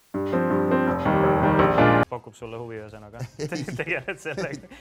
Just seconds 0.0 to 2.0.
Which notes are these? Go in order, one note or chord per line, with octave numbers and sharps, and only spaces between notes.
G2
F3 C4
G2
F3 C4
F1
D#2 D#3 G3
F1
D#2 D#3 G3
A#1
A#2 G#3 D4 F4